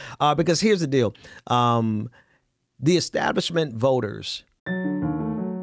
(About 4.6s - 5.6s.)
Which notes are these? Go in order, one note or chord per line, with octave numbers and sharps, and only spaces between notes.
F#3 A6
D3
D#2
A3
F#3